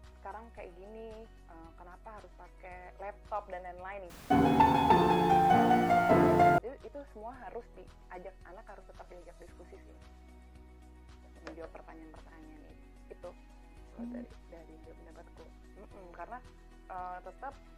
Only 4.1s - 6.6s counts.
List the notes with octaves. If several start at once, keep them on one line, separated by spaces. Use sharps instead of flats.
E1 D#2 C#3 F#5
G#5
A5
G#5
D2 D3 F3 A5
G#5
G5
A#1 A#2 F3 F#5
F#5
F5
F1 F2 D3 F3 E5
F5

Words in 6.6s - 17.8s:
Itu itu semua harus diajak anak harus tetap diajak diskusi sih. Menjawab pertanyaan-pertanyaan itu hmm. dari dari pendapatku. Mm -mm, karena uh, tetap